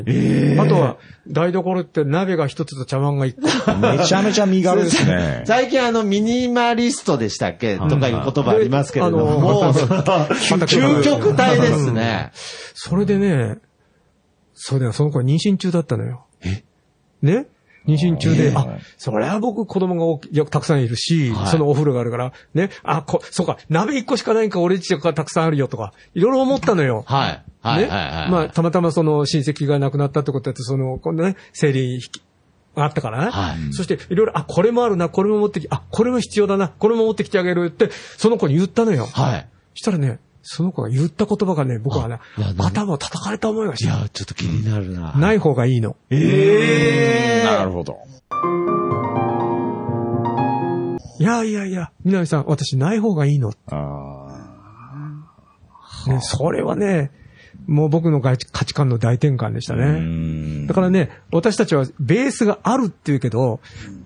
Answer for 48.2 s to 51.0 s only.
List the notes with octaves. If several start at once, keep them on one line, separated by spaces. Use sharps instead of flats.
D6
F3 C6
G#3 D6
A#2 C6
A#5
A#2 G5
G#5
F3 A#5
G#3
A#2
A#2
A#5
C3 G#5
F3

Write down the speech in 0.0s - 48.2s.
あとは、台所って鍋が一つと茶碗が一個。めちゃめちゃ身軽ですね。最近あの、ミニマリストでしたっけ？とかいう言葉ありますけれども、であのもう、究極体ですね。それでね、そうだよ、その子は妊娠中だったのよ。ね？妊娠中で、あ、それは僕子供が大きいやたくさんいるし、はいそのお風呂があるから、ね、あ、こ、そうか、鍋一個しかないんか、俺家がたくさんあるよとか、いろいろ思ったのよ。はい。はい。ね？はい。はい。まあ、たまたまその親戚が亡くなったってことだって、その、このね、生理引きがあったからね。はいそして、いろいろ、あ、これもあるな、これも持ってき、あ、これも必要だな、これも持ってきてあげるって、その子に言ったのよ。はい。したらね、その子が言った言葉がね、僕はね頭を叩かれた思いがした。いや、ちょっと気になるな。ない方がいいの。ええなるほど。